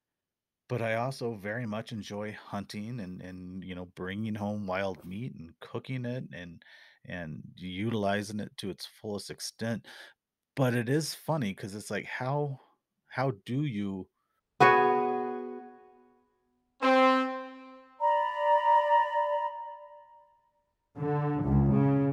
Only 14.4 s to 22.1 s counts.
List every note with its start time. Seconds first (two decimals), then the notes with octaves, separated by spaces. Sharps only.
14.60 B3 F#4 G#4 C#5
16.82 C4
18.00 D5 A#5 B5
20.99 D3
21.45 C#2
21.75 C#3